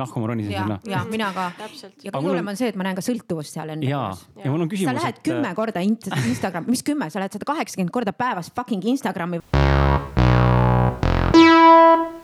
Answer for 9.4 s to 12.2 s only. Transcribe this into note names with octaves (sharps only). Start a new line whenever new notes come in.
C#2
B1
F1
E4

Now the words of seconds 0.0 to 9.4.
nahku ma ronisin sinna. ja mina ka. ja kõige hullem on see, et ma näen ka sõltuvust seal enda juures. ja mul on küsimus. sa lähed kümme korda Instagrami, mis kümme, sa lähed sada kaheksakümmend korda päevas fucking Instagrami